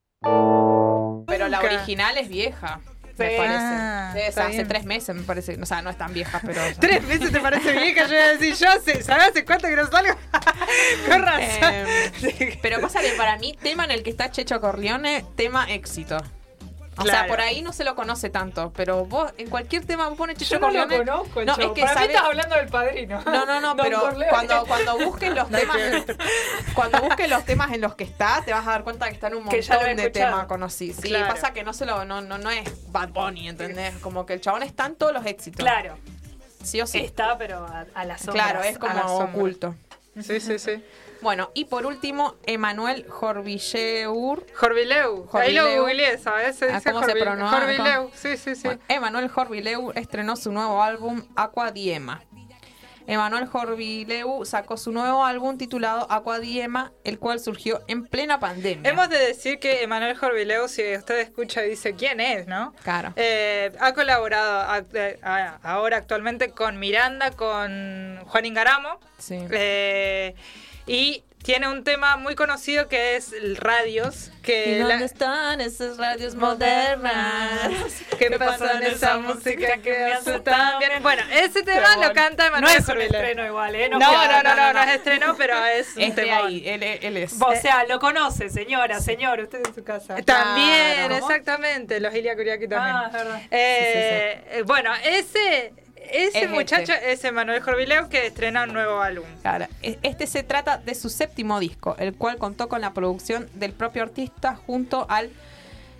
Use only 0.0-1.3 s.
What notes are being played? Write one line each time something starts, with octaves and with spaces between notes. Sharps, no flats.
A2 A#4 D5 A5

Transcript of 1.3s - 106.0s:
pero la original es vieja, me Sí. parece. Ah, Es está hace bien. tres meses, me parece. O sea, no es tan vieja, pero. Tres veces te parece vieja, yo iba a decir, yo sé, ¿sabes hace cuánto que no salgo? Con razón. Eh, pero pasa que para mí, tema en el que está Checho Corleone, tema éxito. O sea, por ahí no se lo conoce tanto, pero vos en cualquier tema vos pones Checho Yo no lo conozco, no, es que Para mí sabe- estás hablando del padrino. No, no, no, Don pero Corleone. cuando, cuando busques los temas, cuando busques los temas en los que está, te vas a dar cuenta que está en un Que montón de temas conocidos. Sí, Claro. pasa que no se lo, no, no, no es Bad Bunny, ¿entendés? Como que el chabón está en todos los éxitos. Claro, Sí o sí. está, pero a, a las sombras. claro, es como la sombra. oculto. Sí, sí, sí. Bueno, y por último, Emanuel Jorvilleur. Jorvileu. Ahí lo Jorvileu. googleé, ¿sabes? Se dice ¿cómo se pronuncia? Jorvileu. Sí, sí, sí. Bueno, Emanuel estrenó su nuevo álbum Aqua Diema. Emanuel Jorvileu sacó su nuevo álbum titulado Aquadiema, el cual surgió en plena pandemia. Hemos de decir que Emanuel Jorvileu, si usted escucha y dice quién es, ¿no? Claro. Eh, ha colaborado eh, a- ahora actualmente con Miranda, con Juan Ingaramo. Sí. eh, y tiene un tema muy conocido que es el Radios. ¿Y Que dónde la- están esas radios modernas? ¿Qué pasa en esa música que me hace tan bien? Bueno, ese tema lo canta No Emanuel es un estreno igual, ¿eh? No, No, no, no, no, no, es estreno, pero es un temón. ahí, él, él es. O sea, lo conoce, señora, señor, usted en su casa. También, Claro. exactamente, los Ilia Kuriaki también. Ah, es verdad. Eh, eh, Bueno, ese, ese Es muchacho este. es Emanuel Jorvileu que estrena un nuevo álbum. Claro, e- Este se trata de su séptimo disco, el cual contó con la producción del propio artista junto al,